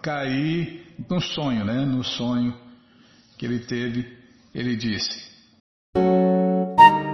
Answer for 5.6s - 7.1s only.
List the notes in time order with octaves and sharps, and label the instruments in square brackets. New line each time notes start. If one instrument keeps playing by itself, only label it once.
[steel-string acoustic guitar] F#3 A3 C#4 F#4 A4
[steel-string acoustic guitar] D3 G3 A#3 D#4 [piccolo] A#5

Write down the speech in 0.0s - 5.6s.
Caí no sonho, né? No sonho que ele teve, ele disse: